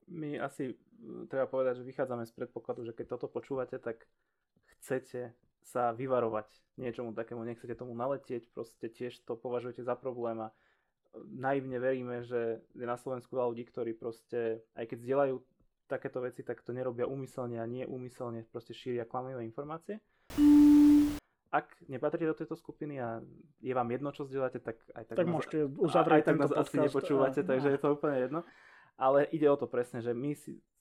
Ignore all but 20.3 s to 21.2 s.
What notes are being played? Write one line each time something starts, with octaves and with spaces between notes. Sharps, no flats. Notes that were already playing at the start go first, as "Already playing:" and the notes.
D4